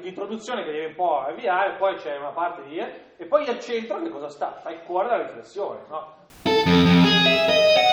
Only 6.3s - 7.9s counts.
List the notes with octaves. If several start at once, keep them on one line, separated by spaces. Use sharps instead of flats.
A4
F2
F2
G#4
E5
D#5
F#5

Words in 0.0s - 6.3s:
l'introduzione che devi un po' avviare, poi c'è una parte di... e poi al centro che cosa sta? Sta il cuore della riflessione, no?